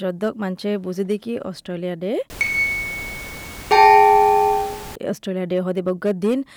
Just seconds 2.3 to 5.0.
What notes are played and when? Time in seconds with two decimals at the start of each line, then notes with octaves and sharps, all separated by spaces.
2.41 C#7
3.71 G#4 G5 A5